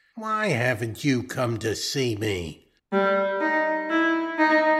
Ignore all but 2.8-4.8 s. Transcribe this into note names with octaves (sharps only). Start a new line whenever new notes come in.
G3
D#4
E4
D#4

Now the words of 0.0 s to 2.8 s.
Why haven't you come to see me?